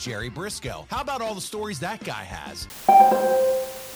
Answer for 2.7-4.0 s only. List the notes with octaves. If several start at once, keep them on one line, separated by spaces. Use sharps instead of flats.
G5
C5
C5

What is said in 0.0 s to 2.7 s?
Jerry Brisco. How about all the stories that guy has?